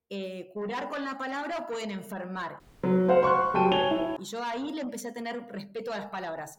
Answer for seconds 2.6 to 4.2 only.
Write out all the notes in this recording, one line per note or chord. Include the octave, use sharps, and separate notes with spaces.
F#3
C5 F5 F#5
C6 C#6 F6 F#6
F#3 G3 G5 A5 D#7
C#5 G#5 G#6 F7 G7
E4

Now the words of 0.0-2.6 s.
eh, curar con la palabra o pueden enfermar.